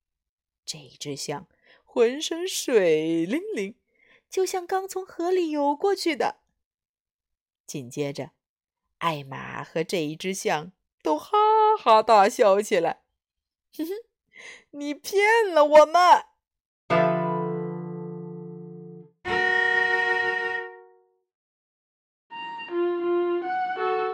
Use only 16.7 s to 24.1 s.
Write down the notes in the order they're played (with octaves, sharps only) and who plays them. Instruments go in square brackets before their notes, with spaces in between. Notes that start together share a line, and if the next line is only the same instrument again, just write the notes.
[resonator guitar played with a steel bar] D3 F3 A4 B4 E5
[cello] F#4 A#4
[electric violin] A#5
F4
F4
F#5
F#4 A4